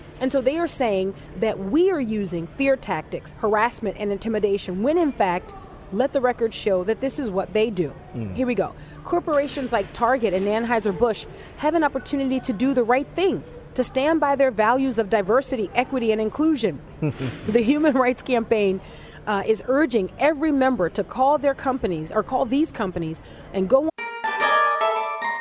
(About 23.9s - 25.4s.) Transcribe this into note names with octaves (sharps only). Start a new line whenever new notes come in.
A#4
G4 B4 A5
A#4 D5 D#5 G#5
A4 E5 B5
D5
A#5 C6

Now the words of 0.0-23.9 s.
And so they are saying that we are using fear tactics, harassment, and intimidation when in fact, let the record show that this is what they do. Hmm. Here we go. Corporations like Target and Anheuser-Busch have an opportunity to do the right thing, to stand by their values of diversity, equity, and inclusion. the Human Rights Campaign uh, is urging every member to call their companies or call these companies and go